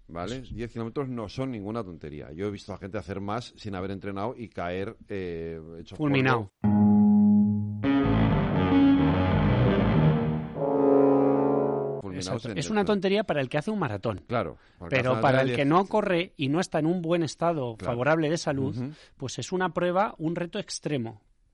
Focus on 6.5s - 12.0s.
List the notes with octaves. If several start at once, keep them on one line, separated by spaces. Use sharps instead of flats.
G#2
C#3
A1
G1
F#2
C#4
D#2
F#2
G#1
B1
G2
A1
D#2
D2 C#3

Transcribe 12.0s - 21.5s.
en Es una tontería para el que hace un maratón. Claro. Pero para el 10 que no corre y no está en un buen estado Claro. favorable de salud, pues es una prueba, un reto extremo.